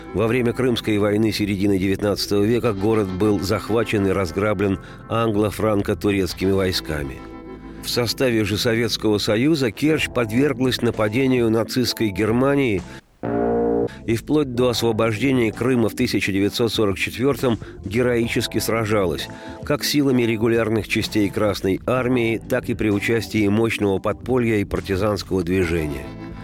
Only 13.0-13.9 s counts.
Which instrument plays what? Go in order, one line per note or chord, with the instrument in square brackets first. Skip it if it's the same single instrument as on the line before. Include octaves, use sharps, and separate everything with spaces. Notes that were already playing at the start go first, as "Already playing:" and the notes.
[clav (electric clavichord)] A#1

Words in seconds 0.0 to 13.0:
Во время Крымской войны середины XIX века город был захвачен и разграблен англо-франко-турецкими войсками– в составе же Советского Союза Керчь подверглась нападению нацистской Германии